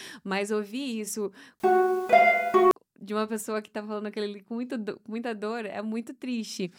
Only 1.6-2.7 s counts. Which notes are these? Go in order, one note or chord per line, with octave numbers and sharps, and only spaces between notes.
F#4
B4 F5
F#4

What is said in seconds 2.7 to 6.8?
de uma pessoa que tá falando ali com muita, do- muita dor é muito triste.